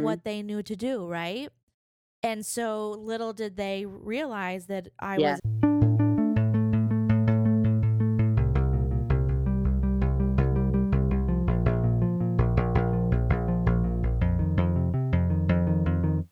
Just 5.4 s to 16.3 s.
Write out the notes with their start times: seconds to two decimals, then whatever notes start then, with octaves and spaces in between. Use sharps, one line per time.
5.44 A2
5.63 D4
5.81 A2
5.99 D4
6.18 A3
6.36 A2
6.54 A3
6.73 A2
6.91 A3
7.09 A2
7.27 A2
7.45 A3
7.64 A2
7.82 A2
8.00 A3
8.19 A2
8.37 C2
8.55 C2
8.73 A#2
8.91 A#2
9.09 C2
9.28 C2
9.46 G3
9.64 C2
9.83 G3
10.01 C2
10.20 G3
10.38 C2
10.56 G3
10.74 G3
10.92 C2
11.11 C2
11.28 F3
11.47 A#1
11.65 A#1
11.84 A#2
12.02 F3
12.20 A#2
12.38 A#1
12.57 A#1
12.75 A#1
12.93 F3
13.11 A#1
13.29 A#1
13.48 F3
13.66 A#1
13.84 A#2
14.03 A#1
14.21 F2
14.39 D#3
14.57 F2
14.76 C3
14.94 C3
15.12 F2
15.30 D#3
15.49 F2
15.67 D#3
15.86 F2
16.04 D#3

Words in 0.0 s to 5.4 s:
what they knew to do, right? And so little did they realize that I Yes.